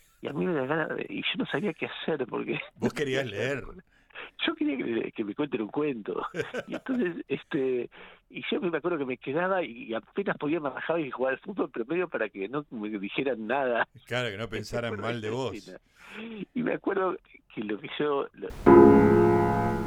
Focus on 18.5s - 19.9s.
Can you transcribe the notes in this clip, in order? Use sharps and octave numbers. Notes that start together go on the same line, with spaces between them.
C#2 A2 F3 G#4 B5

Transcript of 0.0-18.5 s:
Y a mí me da ganas, y yo no sabía qué hacer, porque vos querías leer. Yo quería que, que me cuenten un cuento y entonces este y yo me acuerdo que me quedaba y apenas podía me bajaba y jugar al fútbol pero medio para que no me dijeran nada Claro, que no pensaran Me mal de vos. y me acuerdo que lo que yo